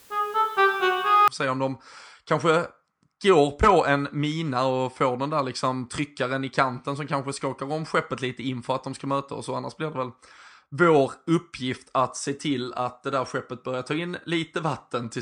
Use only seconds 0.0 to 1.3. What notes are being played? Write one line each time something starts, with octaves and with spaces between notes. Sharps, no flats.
G#4
A4
G4
F#4
G#4